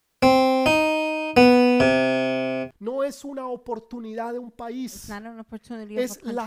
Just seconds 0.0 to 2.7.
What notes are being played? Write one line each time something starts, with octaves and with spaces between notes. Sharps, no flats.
C4
D#4
B3
C3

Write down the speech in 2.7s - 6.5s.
no es una oportunidad de un It's país, not an opportunity of es a la